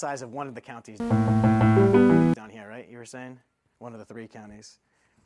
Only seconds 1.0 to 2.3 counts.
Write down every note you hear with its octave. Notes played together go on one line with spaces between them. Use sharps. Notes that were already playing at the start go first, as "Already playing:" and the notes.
Already playing: A#3
A2
A2
A2
A2
G3
G3 B3
E3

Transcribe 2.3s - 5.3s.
down here, right? You were saying one of the three counties.